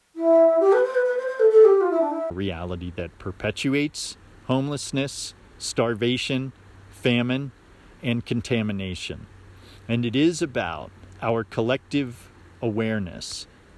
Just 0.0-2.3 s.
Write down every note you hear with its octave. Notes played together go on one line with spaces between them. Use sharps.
E4
G4
B4
C5
B4
B4
C5
C5
A4
A4
G4
F4
E4
D4
E4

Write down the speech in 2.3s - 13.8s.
reality that perpetuates homelessness, starvation, famine, and contamination. And it is about our collective awareness